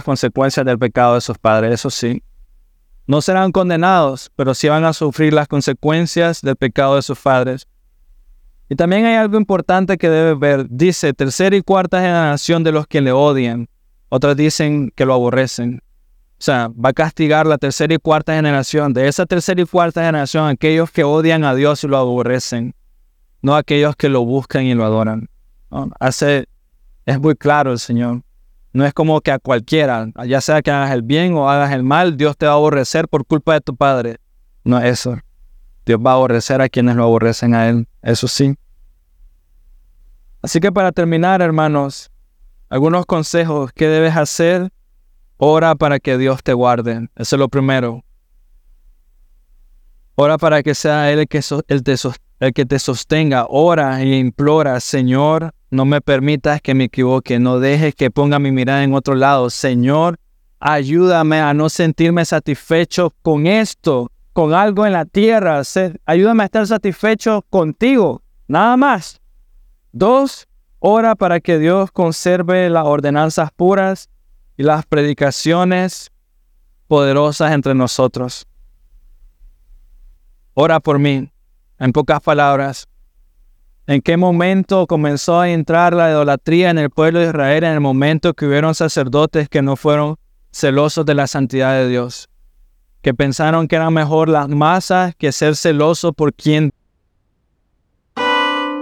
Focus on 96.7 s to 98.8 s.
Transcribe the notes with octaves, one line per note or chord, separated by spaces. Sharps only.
C4 D4 B4